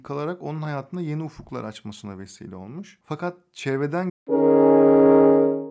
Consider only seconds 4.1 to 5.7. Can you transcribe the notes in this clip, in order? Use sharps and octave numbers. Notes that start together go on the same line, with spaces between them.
D#3 C#4 G#4 A#4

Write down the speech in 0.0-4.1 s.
kalarak onun hayatına yeni ufuklar açmasına vesile olmuş. Fakat çevreden